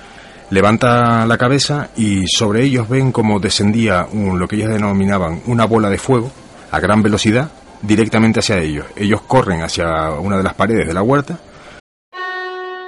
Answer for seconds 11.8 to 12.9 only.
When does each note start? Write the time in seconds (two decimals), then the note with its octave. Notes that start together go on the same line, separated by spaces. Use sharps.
12.13 F#4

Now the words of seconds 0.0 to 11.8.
levanta la cabeza y sobre ellos ven como descendía lo que ellos denominaban una bola de fuego a gran velocidad directamente hacia ellos. Ellos corren hacia una de las paredes de la huerta